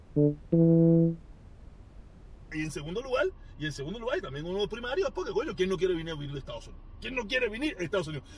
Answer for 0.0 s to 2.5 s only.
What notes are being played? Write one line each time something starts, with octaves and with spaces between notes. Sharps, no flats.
D3
E3